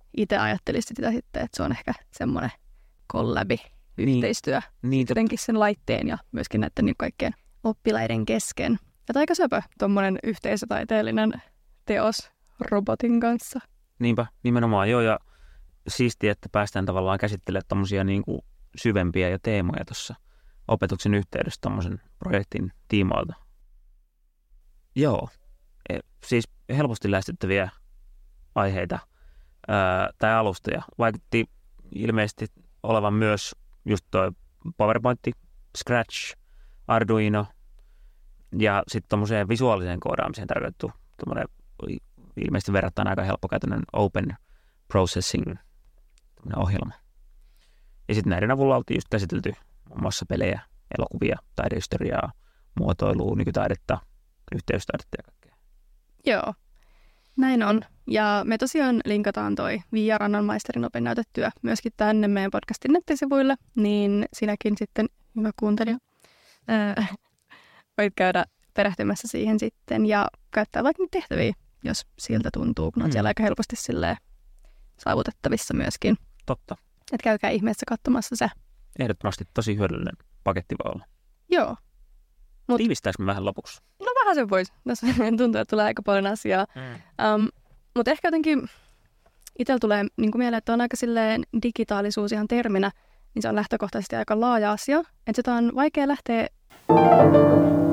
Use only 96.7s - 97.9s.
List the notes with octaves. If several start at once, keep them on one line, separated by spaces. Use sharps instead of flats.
A1 A2 F3 A#3 A5
G5
F5
E5
G1 G2 E3 A3 D5
D5
A1 G2 E3